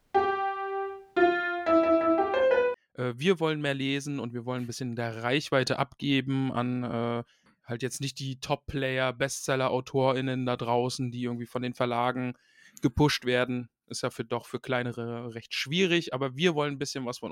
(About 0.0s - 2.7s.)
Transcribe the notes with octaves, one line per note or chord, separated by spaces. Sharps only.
G4
F4
E4
E4
E4
G4
C5
B4